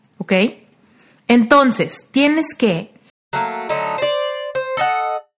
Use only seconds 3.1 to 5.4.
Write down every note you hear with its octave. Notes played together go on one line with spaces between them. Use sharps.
F#3 A3 A#3
D3 F#3 A3 D#4
C5 D5
C5
A4 D#5 E5 F#5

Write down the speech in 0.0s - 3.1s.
¿ok? Entonces, tienes que